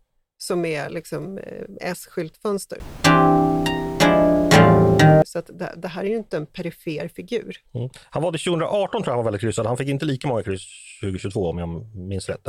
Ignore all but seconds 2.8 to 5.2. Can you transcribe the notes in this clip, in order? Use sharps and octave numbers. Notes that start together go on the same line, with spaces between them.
E3 C4 D4 G4
A#5
F3 G#3 D4 E4
E2 A2 F3 G3 C4 F5
D#3